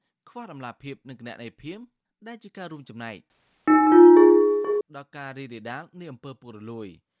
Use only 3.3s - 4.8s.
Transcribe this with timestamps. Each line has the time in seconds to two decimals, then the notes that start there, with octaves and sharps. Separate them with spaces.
3.68 D#4
3.87 D#4
3.92 F4
4.17 G#4
4.64 G#4